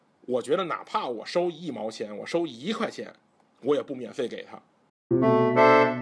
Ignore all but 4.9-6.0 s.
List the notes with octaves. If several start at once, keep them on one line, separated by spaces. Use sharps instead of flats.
C3
B2 A3
D4 A4 C5 E5